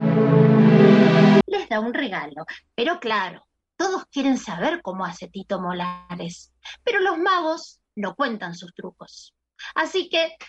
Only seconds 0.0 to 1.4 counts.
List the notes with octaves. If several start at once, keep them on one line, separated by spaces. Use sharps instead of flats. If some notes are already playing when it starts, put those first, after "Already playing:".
Already playing: C#3 E3 A3
E3 G#3 B3 E4 G4